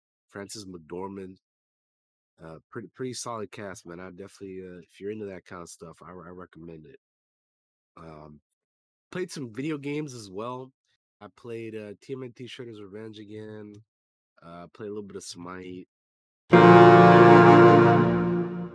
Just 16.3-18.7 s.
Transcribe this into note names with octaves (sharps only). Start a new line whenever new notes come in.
D2 A#2 F3